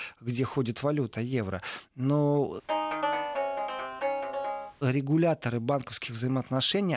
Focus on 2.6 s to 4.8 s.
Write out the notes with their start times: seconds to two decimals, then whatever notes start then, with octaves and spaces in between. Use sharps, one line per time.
2.69 G#3 D#4
2.91 D#3
3.03 D4
3.13 B3
3.35 C3 C#4
3.57 G#3
3.68 C4
3.79 C3
4.01 D#3 C#4
4.22 C3
4.33 C#4
4.44 G#3